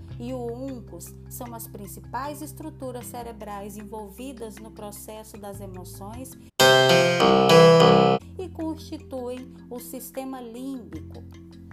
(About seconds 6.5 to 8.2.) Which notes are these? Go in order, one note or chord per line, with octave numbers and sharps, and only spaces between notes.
C3 C5
F3
C2
E3
C2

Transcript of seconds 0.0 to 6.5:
e o uncus são as principais estruturas cerebrais envolvidas no processo das emoções